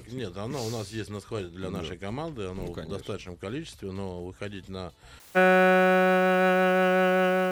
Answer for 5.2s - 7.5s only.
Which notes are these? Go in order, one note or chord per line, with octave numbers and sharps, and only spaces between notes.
F#3